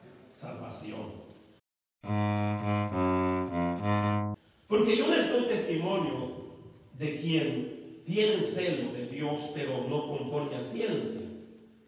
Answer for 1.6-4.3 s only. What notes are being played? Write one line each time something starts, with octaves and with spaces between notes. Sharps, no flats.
G#2
G#2
F#2
F2
G#2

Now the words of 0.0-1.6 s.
salvación.